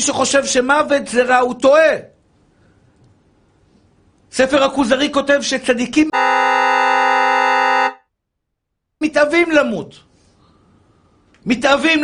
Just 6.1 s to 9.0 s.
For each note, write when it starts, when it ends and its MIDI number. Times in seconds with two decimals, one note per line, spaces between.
6.13 7.87 60
6.13 7.87 68
6.13 7.87 71
6.13 7.87 81
6.13 7.87 82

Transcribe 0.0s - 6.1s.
שחושב שמוות זה רע, הוא טועה. ספר הכוזרי כותב שצדיקים